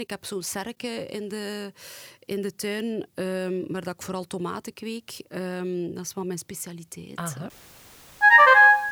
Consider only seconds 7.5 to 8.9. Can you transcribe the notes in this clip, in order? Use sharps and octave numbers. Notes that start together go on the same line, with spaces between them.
G#5
A#5
D5
C5
G#5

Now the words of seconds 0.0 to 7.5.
Ik heb zo'n serken in de, in de tuin, um, waar dat ik vooral tomaten kweek. Um, dat is wel mijn specialiteit.